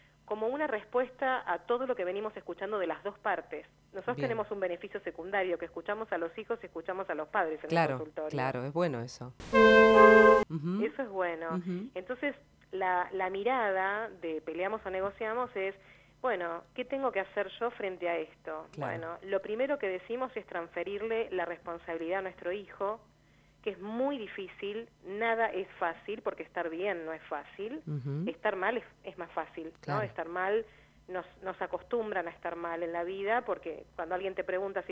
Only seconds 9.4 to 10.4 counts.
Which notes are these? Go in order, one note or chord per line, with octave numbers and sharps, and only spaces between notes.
A3 C5
G#4 C5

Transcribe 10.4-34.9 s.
Ujú. Eso es bueno. Entonces, la, la mirada de peleamos o negociamos es, bueno, ¿qué tengo que hacer yo frente a esto? Bueno, lo primero que decimos es transferirle la responsabilidad a nuestro hijo, que es muy difícil, nada es fácil, porque estar bien no es fácil, estar mal es, más fácil, ¿no? Estar mal nos, nos acostumbran a estar mal en la vida, porque cuando alguien te pregunta si